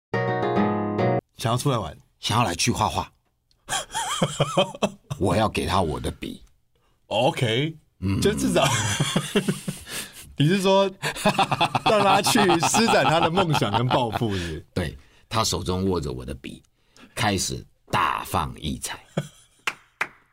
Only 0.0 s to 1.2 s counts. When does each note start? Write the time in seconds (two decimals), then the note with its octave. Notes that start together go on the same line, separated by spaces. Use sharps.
0.14 B2 F#3 F#4 A#4
0.28 D#4 F#4
0.42 F4 G#4
0.56 G#2 F3 G#3 B3
0.98 B2 F#3 A#3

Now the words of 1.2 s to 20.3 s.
想要出来玩，想要来去画画。我要给她我的笔。OK，嗯，就至少，你是说让她去施展她的梦想跟抱负？是？对，她手中握着我的笔。开始大放异彩，